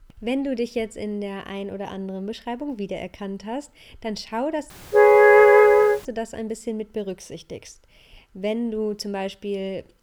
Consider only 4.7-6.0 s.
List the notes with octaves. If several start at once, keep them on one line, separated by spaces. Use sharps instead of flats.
G#4 B4 C#5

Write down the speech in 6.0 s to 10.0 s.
du das ein bisschen mit berücksichtigst. Wenn du zum Beispiel